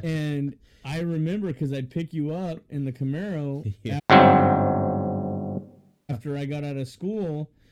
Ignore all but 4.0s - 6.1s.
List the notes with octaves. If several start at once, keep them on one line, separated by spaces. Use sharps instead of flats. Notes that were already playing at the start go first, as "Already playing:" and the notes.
G1 G#2 F#3 C4